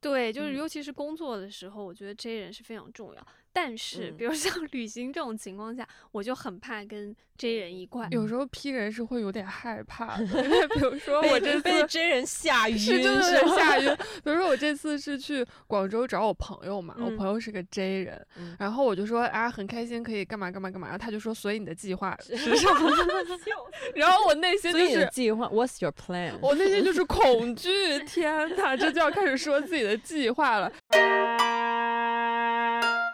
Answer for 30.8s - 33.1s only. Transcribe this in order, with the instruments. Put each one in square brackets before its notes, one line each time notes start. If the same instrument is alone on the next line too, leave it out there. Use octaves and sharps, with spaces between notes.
[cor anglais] A#3 [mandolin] G4 D#5
[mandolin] B5 D6
F5